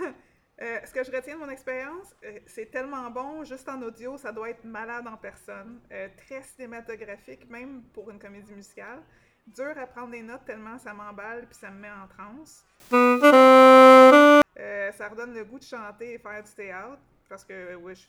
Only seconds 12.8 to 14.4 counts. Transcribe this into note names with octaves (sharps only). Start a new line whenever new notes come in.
B3
D4
C4
D4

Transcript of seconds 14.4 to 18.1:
Euh, ça redonne le goût de chanter et faire du théâtre, parce que oui,